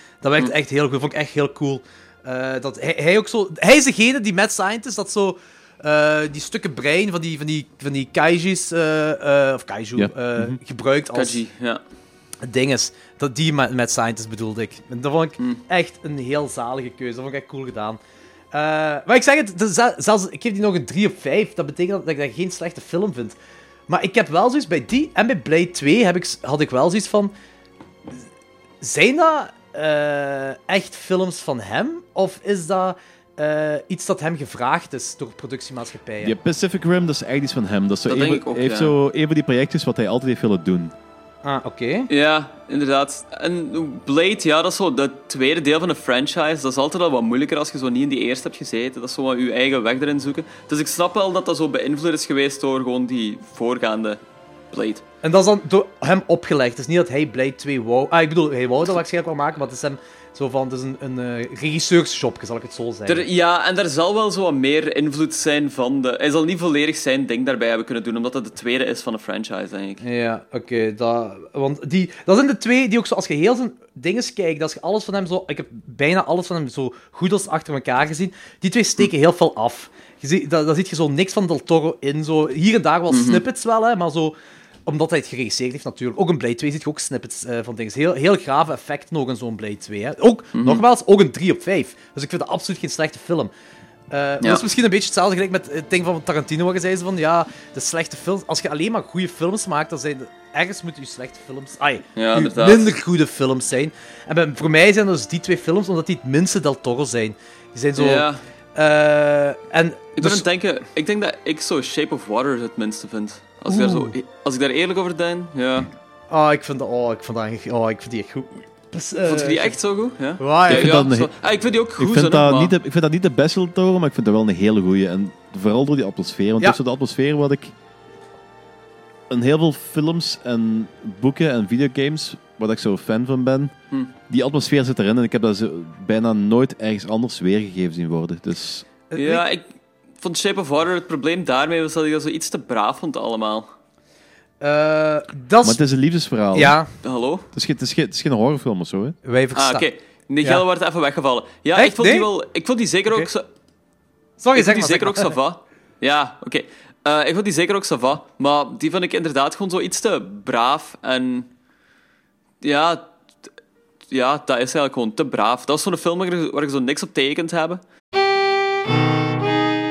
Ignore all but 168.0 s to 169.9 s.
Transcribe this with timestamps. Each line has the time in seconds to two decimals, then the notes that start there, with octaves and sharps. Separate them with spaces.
168.14 G4
168.86 B2 D#3 A4
169.41 D#4 G#4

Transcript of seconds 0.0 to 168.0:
Dat werkte Hm. echt heel goed, dat vond ik echt heel cool. Eh, dat hij, hij, ook zo, hij is degene die met Scientist dat zo... eh, die stukken brein van die, van die, van die kaijus, eh, eh, of kaiju, Ja. eh, Mhm. gebruikt als Kaji, ja. dinges. Dat die met, met Scientist bedoelde ik. En dat vond ik Hmm. echt een heel zalige keuze. Dat vond ik echt cool gedaan. Eh, maar ik zeg het, de- zelfs, ik geef die nog een 3 op 5. Dat betekent dat ik dat geen slechte film vind. Maar ik heb wel zoiets bij die en bij Blade 2 heb ik, had ik wel zoiets van. Zijn dat eh, echt films van hem? Of is dat eh, iets dat hem gevraagd is door productiemaatschappijen? Die Pacific Rim, dat is echt iets van hem. Dat is zo Dat een, denk van- ik ook, hij heeft ja. zo een van die projectjes wat hij altijd heeft willen doen. Ah, oké. Ja, inderdaad. En Blade, ja, dat is zo het tweede deel van de franchise. Dat is altijd al wat moeilijker als je zo niet in die eerste hebt gezeten. Dat is zo wat je eigen weg erin zoeken. Dus ik snap wel dat dat zo beïnvloed is geweest door gewoon die voorgaande Blade. En dat is dan door hem opgelegd. Het is niet dat hij Blade 2 wou. Ah, ik bedoel, hij wou dat waarschijnlijk wel maken, maar het is hem zo van. Het is een, een eh, zal ik het zo zeggen. Er, ja, en daar zal wel zo wat meer invloed zijn van de... Hij zal niet volledig zijn ding daarbij hebben kunnen doen, omdat het de tweede is van de franchise, denk ik. Ja, oké. dat, want die, dat zijn de twee die ook zo, als je heel zijn dingen kijkt, als je alles van hem zo, ik heb bijna alles van hem zo goed als achter elkaar gezien, die twee steken heel veel af. Je ziet, daar, daar ziet je zo niks van Del Toro in, zo hier en daar wel Mhm. snippets wel, hè, maar zo, omdat hij het geregisseerd heeft natuurlijk. Ook in Blade 2 ziet je ook snippets eh, van dingen. Heel, heel grave effecten nog in zo'n Blade 2. Hè. Ook, Mhm. nogmaals, ook een 3 op 5. Dus ik vind het absoluut geen slechte film. Eh, Dat is misschien een beetje hetzelfde gelijk met het ding van Tarantino, waar je zei ze van ja, de slechte films. Als je alleen maar goede films maakt, dan zijn de, ergens moeten je slechte films. Ai, Ja, minder goede films zijn. En bij- voor mij zijn dus die twee films, omdat die het minste Del Toro zijn. Die zijn zo. Ja. eh, en Ik ben dus- aan het denken, ik denk dat ik zo Shape of Water het minste vind. Als ik, daar zo, Oeh. als ik daar eerlijk over denk, ja. Oh, ik vind, dat- oh, ik vind, dat, oh, ik vind die echt goed. Dus, eh, Vond je die echt zo goed? Ja, ik, vind ja, dat een zo- he- ah, ik vind die ook ik goed. vind, zo, dat maar- niet de, ik vind dat niet de beste Toro, maar ik vind dat wel een hele goeie. En vooral door die atmosfeer. Want Ja. het is zo de atmosfeer wat ik... In heel veel films en boeken en videogames, waar ik zo fan van ben, Hm. die atmosfeer zit erin. En ik heb dat zo bijna nooit ergens anders weergegeven zien worden. Dus... Ja, ik vond Shape of Water, het probleem daarmee was dat ik dat zo iets te braaf vond allemaal. Eh, dat Maar is... het is een liefdesverhaal. Ja, Hallo? Het is, geen, het, is geen, het is geen horrorfilm of zo, hè? wij Ah, verstaan. oké. Nee, Ja. Gelle werd even weggevallen. Ja, Echt? ik vond Nee? die wel... Ik vond die zeker Oké. ook... Zo, Sorry, ik zeg vond die maar. zeker ook sava. Ja, oké. Eh, ik vond die zeker ook sava. Maar die vond ik inderdaad gewoon zo iets te braaf. En... Ja... t- Ja, dat is eigenlijk gewoon te braaf. Dat was zo'n film waar je zo niks op tegen kunt hebben.